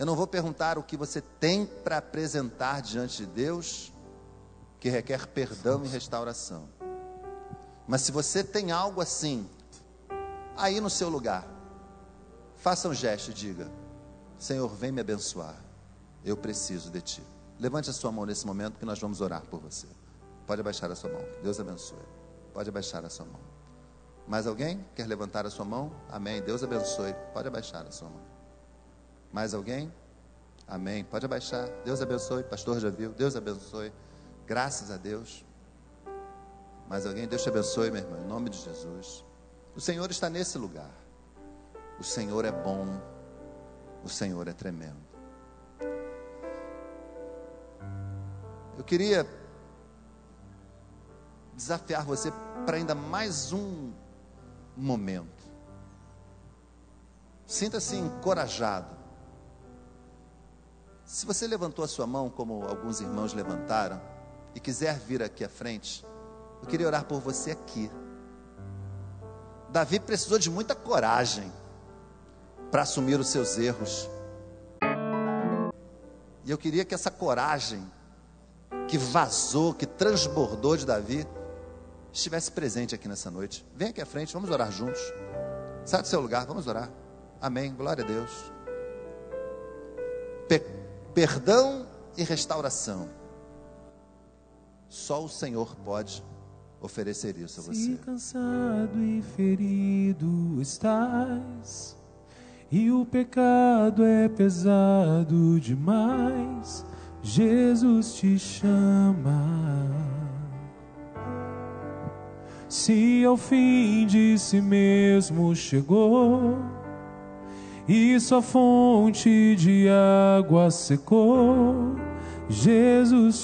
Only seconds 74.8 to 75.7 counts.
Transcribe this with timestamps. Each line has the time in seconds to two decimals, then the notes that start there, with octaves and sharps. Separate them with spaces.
74.82 D3 A3 C#4 D#4 G#4
74.95 A3
75.13 G#4 B5
75.26 F#5 G#5
75.39 F3 A#3 C#4
75.52 C5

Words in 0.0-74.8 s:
não vou perguntar o que você tem para apresentar diante de Deus, que requer perdão e restauração. Mas se você tem algo assim, aí no seu lugar, faça um gesto e diga: Senhor, vem me abençoar. Eu preciso de ti. Levante a sua mão nesse momento que nós vamos orar por você. Pode abaixar a sua mão. Deus abençoe. Pode abaixar a sua mão. Mais alguém quer levantar a sua mão? Amém. Deus abençoe. Pode abaixar a sua mão. Mais alguém? Amém. Pode abaixar. Deus abençoe. Pastor já viu. Deus abençoe. Graças a Deus. Mais alguém? Deus te abençoe, meu irmão. Em nome de Jesus. O Senhor está nesse lugar. O Senhor é bom. O Senhor é tremendo. Eu queria desafiar você para ainda mais um momento. Sinta-se encorajado. Se você levantou a sua mão, como alguns irmãos levantaram, e quiser vir aqui à frente, eu queria orar por você aqui. Davi precisou de muita coragem para assumir os seus erros.